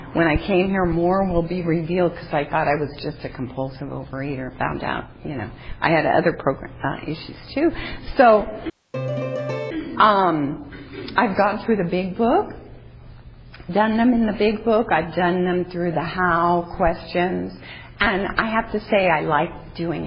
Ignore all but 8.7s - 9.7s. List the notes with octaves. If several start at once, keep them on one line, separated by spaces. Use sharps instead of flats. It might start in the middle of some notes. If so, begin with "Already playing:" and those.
C3 C5
D5
C4 C5
C3 D5
A4 C5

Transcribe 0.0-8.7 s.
when I came here more will be revealed because I thought I was just a compulsive overeater. Found out, you know, I had other program uh, issues too. So